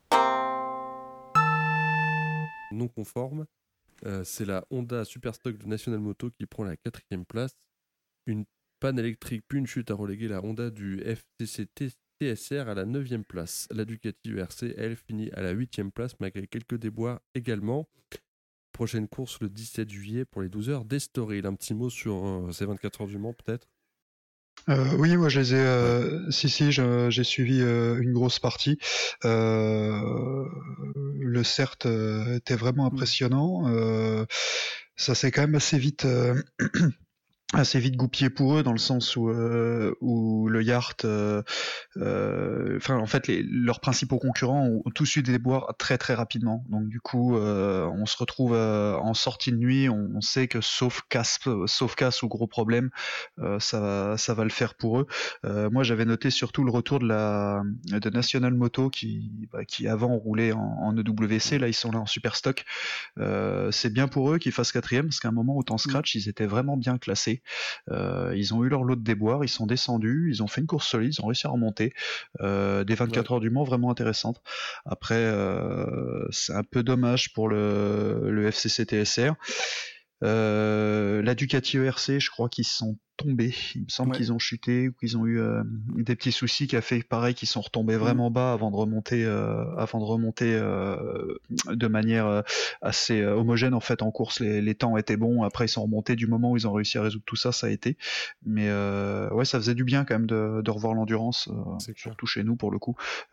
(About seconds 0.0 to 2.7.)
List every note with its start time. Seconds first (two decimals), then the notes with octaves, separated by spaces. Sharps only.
0.12 C3 A#3 C4
1.35 D#3 A5 E6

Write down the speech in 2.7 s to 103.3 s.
non conforme. Euh, c'est la Honda Superstock de National Moto qui prend la quatrième place. Une panne électrique puis une chute a relégué la Honda du FTC TSR à la 9 place. La Ducati ERC, elle, finit à la 8 place malgré quelques déboires également. Prochaine course le 17 juillet pour les 12 heures d'Estoril. Un petit mot sur euh, ces 24 heures du Mans peut-être? Euh, oui, moi je les ai. Euh, si si, j'ai suivi euh, une grosse partie. Euh, le CERT était vraiment impressionnant. ça s'est quand même assez vite assez vite goupillé pour eux dans le sens où euh, où le Yacht euh, euh, enfin en fait les, leurs principaux concurrents ont, tous eu des boires très très rapidement. Donc du coup on se retrouve en sortie de nuit on, sait que sauf casse sauf casse ou gros problème ça va ça va le faire pour eux. Moi j'avais noté surtout le retour de la de National Moto qui bah, qui avant roulait en, en, EWC là ils sont là en super stock. C'est bien pour eux qu'ils fassent quatrième parce qu'à un moment autant scratch ils étaient vraiment bien classés euh, ils ont eu leur lot de déboires, ils sont descendus, ils ont fait une course solide, ils ont réussi à remonter. Euh, des 24 heures du Mans vraiment intéressantes. Après, euh, c'est un peu dommage pour le, le FCC TSR. la Ducati ERC, je crois qu'ils sont tombés. Il me semble qu'ils ont chuté ou qu'ils ont eu euh, des petits soucis qui a fait pareil qu'ils sont retombés mm. vraiment bas avant de remonter euh, avant de remonter euh, de manière assez homogène. En fait en course les, les, temps étaient bons. Après ils sont remontés du moment où ils ont réussi à résoudre tout ça ça a été. Mais ouais ça faisait du bien quand même de, de revoir l'endurance surtout chez nous pour le coup.